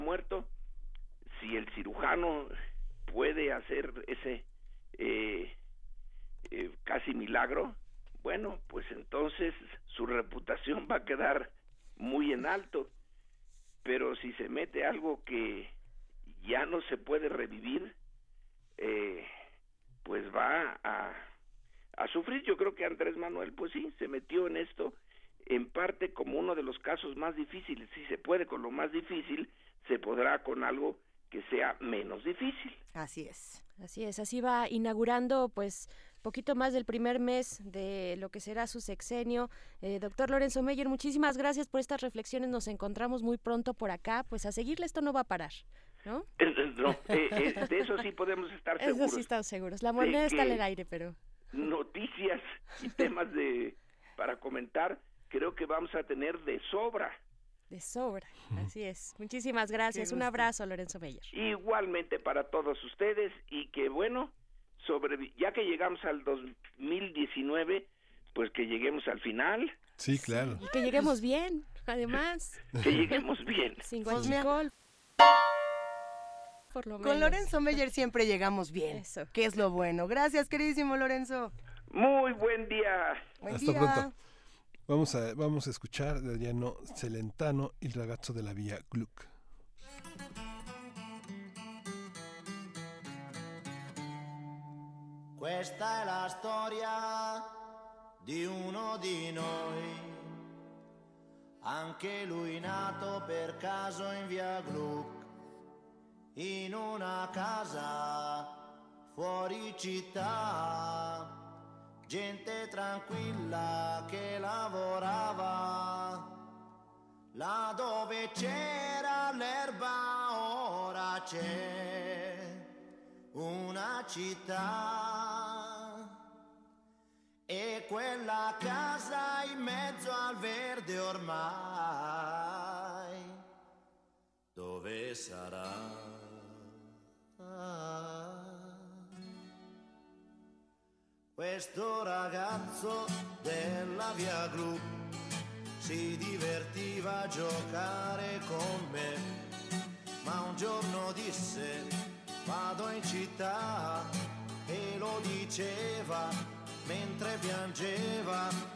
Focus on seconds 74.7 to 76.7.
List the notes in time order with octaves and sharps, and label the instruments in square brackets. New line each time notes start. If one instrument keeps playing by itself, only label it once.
[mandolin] D5 F5 A#5 C#6